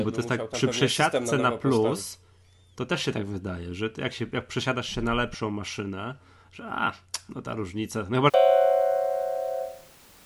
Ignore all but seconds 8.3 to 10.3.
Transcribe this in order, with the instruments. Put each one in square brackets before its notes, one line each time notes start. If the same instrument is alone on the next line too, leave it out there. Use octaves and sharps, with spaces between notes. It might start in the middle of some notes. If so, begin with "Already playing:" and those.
[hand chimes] C5 C#5 E5 F#5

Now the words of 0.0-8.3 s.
Bo to jest tak, przy przesiadce na, na plus, postawić. to też się tak wydaje, że jak, się, jak przesiadasz się na lepszą maszynę, że a, no ta różnica, no chyba,